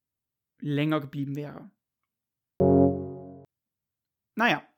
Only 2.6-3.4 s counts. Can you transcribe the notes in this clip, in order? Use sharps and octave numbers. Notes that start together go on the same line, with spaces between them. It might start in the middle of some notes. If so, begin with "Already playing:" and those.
Already playing: F#2 C#3